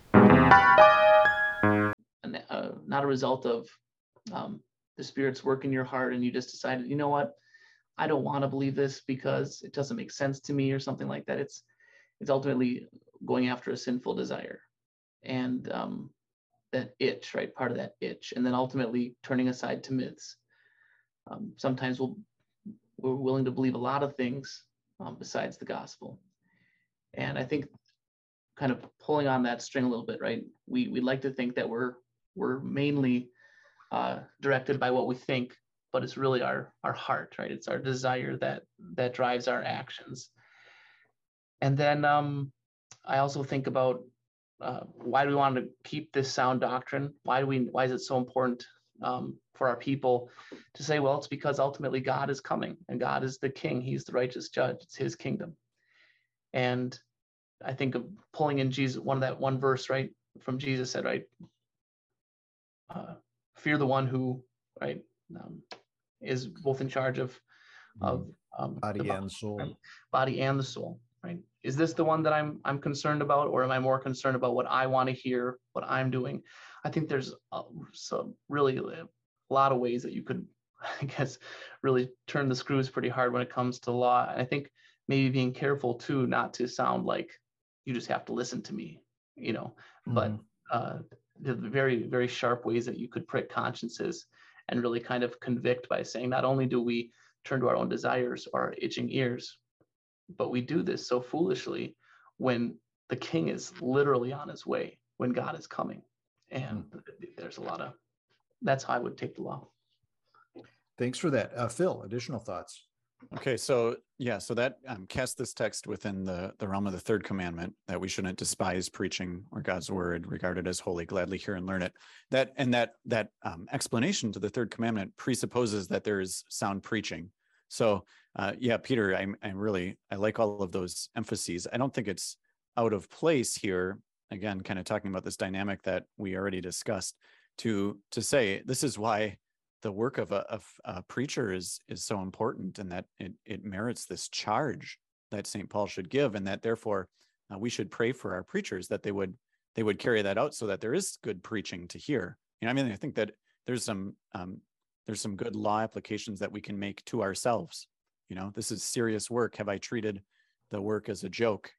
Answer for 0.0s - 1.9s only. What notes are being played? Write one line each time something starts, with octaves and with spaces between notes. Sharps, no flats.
G#2 B2 G3 G#3
E2 C3
G5 B5 C#6 F6 F#6 A6
D#5 G#5 D6
G#6
G#2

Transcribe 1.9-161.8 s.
an, uh, not a result of um, the Spirit's work in your heart and you just decided, you know what, I don't want to believe this because it doesn't make sense to me or something like that. It's it's ultimately going after a sinful desire, and um, that itch, right? Part of that itch, and then ultimately turning aside to myths. Um, sometimes we'll we're willing to believe a lot of things um, besides the gospel. And I think kind of pulling on that string a little bit, right? We we like to think that we're we're mainly uh, directed by what we think, but it's really our our heart, right? It's our desire that that drives our actions. And then um, I also think about uh, why do we want to keep this sound doctrine? Why do we? Why is it so important um, for our people to say, well, it's because ultimately God is coming and God is the king. He's the righteous judge. It's his kingdom. And I think of pulling in Jesus, one of that one verse, right, from Jesus said, right, uh, fear the one who, right, um, is both in charge of, of um, body and soul, right? body and the soul, right? Is this the one that I'm I'm concerned about, or am I more concerned about what I want to hear, what I'm doing? I think there's a, some really a lot of ways that you could, I guess, really turn the screws pretty hard when it comes to law. And I think maybe being careful too, not to sound like you just have to listen to me, you know, mm-hmm. but uh, the very, very sharp ways that you could prick consciences and really kind of convict by saying, not only do we turn to our own desires or our itching ears, but we do this so foolishly when the king is literally on his way, when God is coming. And mm-hmm. there's a lot of that's how I would take the law. Thanks for that. Uh, Phil, additional thoughts? Okay, so yeah, so that um, cast this text within the the realm of the third commandment that we shouldn't despise preaching or God's word, regard it as holy, gladly hear and learn it. That and that that um, explanation to the third commandment presupposes that there is sound preaching. So uh, yeah, Peter, I'm I'm really I like all of those emphases. I don't think it's out of place here. Again, kind of talking about this dynamic that we already discussed to to say this is why the work of a, of a preacher is is so important and that it, it merits this charge that St. Paul should give and that therefore uh, we should pray for our preachers that they would they would carry that out so that there is good preaching to hear. You know, I mean, I think that there's some um, there's some good law applications that we can make to ourselves. You know, this is serious work. Have I treated the work as a joke?